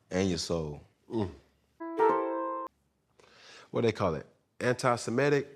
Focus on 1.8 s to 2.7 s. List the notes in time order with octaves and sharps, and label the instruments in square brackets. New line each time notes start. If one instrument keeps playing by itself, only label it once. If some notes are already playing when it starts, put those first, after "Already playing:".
Already playing: [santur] E4
[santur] G4 A#4 [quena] A4
[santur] A4 C5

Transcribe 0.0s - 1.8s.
and your soul.